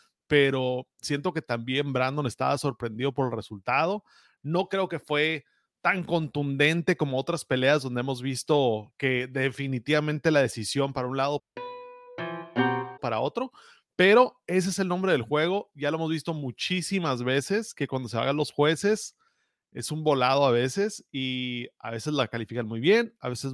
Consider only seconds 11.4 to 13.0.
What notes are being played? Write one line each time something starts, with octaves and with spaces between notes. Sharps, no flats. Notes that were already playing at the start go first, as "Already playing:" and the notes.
B4
E3 F3
B2 B3 C4 G4 F#5 A#5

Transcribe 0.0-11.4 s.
pero siento que también Brandon estaba sorprendido por el resultado. No creo que fue tan contundente como otras peleas donde hemos visto que definitivamente la decisión para un lado